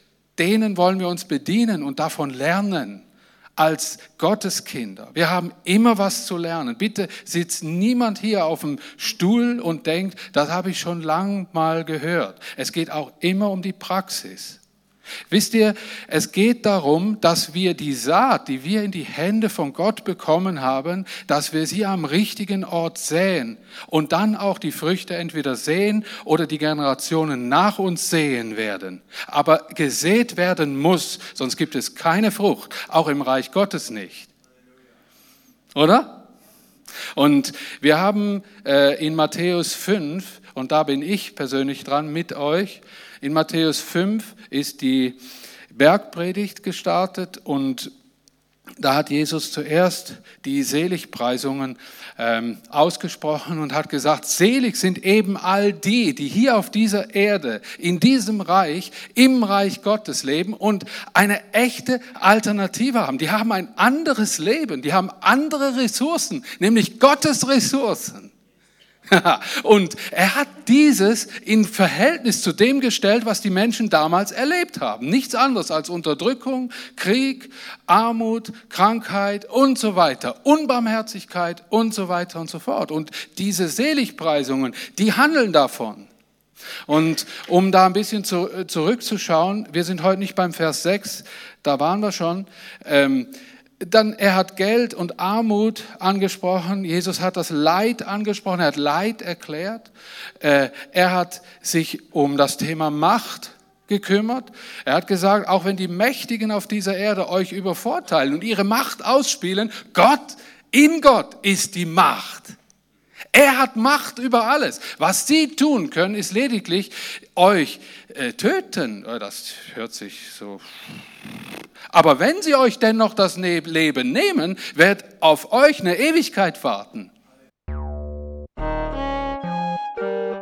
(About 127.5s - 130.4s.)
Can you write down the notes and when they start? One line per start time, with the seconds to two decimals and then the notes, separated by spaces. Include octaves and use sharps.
127.68 D2
128.58 D#1 D#3
128.95 C#4
129.44 F3 G#5
129.97 G3 A#4